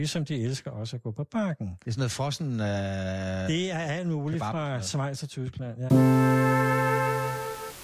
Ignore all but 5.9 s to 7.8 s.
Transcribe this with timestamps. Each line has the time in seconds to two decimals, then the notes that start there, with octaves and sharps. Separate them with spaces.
5.91 C3 A4 C5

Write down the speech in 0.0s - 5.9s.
ligesom de elsker også at gå på bakken. Det er sådan noget frossen... Øh, det er alt muligt fra Schweiz og Tyskland, ja.